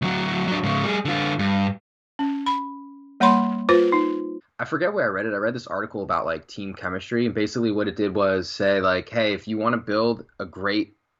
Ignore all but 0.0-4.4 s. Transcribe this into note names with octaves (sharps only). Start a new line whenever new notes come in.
D2 F#3
F#3 D4
G#2 C#3
G3 G#4
D3 F4
G2
C#4
B5
G3 A#3 C#5 F#5 B5 C6
F4 B4 C5
D#4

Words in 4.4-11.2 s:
I forget where I read it. I read this article about like team chemistry, and basically what it did was say like, hey, if you want to build a great